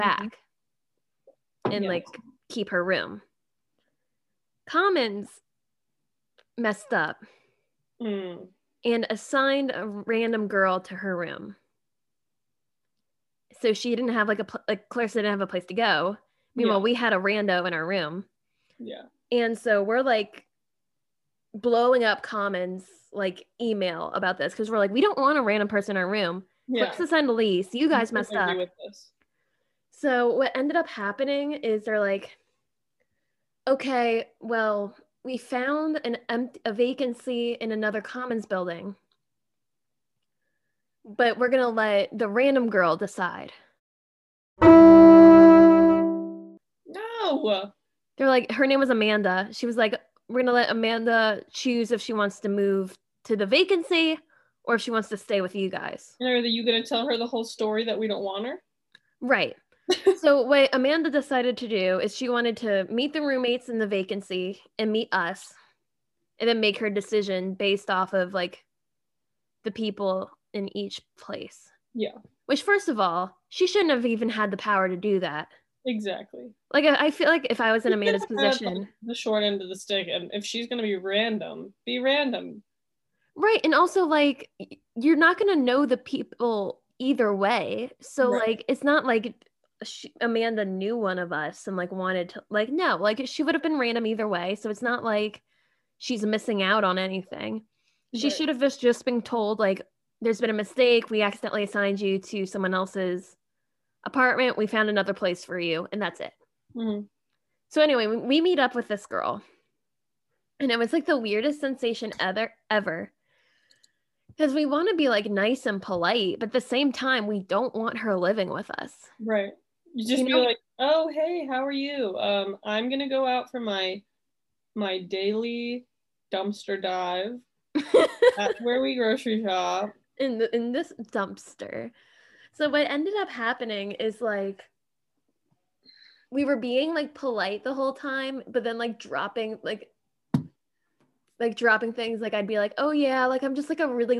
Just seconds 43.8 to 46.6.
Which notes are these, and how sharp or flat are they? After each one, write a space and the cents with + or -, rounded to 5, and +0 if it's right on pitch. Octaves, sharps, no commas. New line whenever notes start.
G3 -15 E4 +0